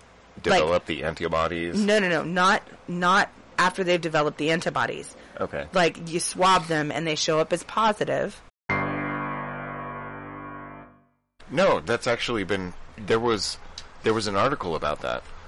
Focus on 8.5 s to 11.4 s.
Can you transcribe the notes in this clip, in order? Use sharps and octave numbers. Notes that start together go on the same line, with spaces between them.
G1 G2 C7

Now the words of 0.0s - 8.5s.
developed the antibodies. No, no, no, not not after they've developed the antibodies. Okay. Like you swab them and they show up as positive.